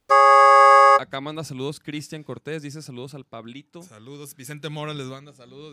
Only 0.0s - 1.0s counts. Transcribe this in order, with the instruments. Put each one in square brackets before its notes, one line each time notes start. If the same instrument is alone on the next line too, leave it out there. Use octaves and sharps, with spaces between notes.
[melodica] G#4 C#5